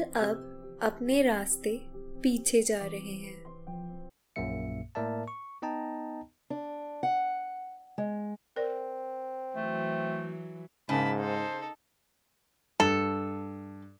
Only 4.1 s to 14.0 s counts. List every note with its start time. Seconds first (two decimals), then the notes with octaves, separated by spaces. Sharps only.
4.36 A#1 F#2 A#2 A#3 E5 C#7
4.95 A2 A#3 A#4 D5 E5 A5
5.28 C#6
5.62 B3 D#4 D#5 G5 A5 A#5
6.50 D4
7.03 F#5
7.98 G#3
8.56 C4 A#4 D5
9.56 E3 F#3 A3
10.89 G#2 C#3 A#3 A5 B5
11.19 D#4 A4 C5
12.80 G2 A4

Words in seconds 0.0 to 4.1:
अब अपने रास्ते पीछे जा रहे हैं